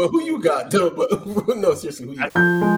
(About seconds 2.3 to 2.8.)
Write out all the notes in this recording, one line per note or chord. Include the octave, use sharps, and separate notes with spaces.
F3 G6
G#3